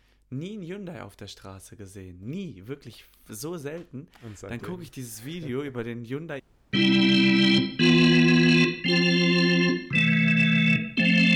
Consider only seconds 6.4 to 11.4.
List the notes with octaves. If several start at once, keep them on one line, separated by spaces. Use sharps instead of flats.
C3 G3 C4 E4
E3 B3 F4
F3 C4 F4
C3 E3 A3
F3 A3 C4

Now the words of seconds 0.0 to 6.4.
Nie ein Hyundai auf der Straße gesehen. Nie. Wirklich so selten. Und Dann gucke ich dieses Video über den Hyundai